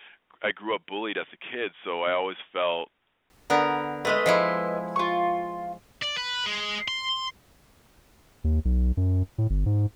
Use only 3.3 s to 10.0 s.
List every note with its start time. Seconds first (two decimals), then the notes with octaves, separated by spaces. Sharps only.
3.50 D3 B3 A#4
4.05 G#3 A3 B4 D#5
4.26 F3 G#3 E4
4.96 F4 C#6
6.03 D5
6.18 B4
6.47 G#3
6.88 C6
8.44 D#2
8.65 B1
8.97 F#2
9.38 A2
9.50 G1
9.66 G#2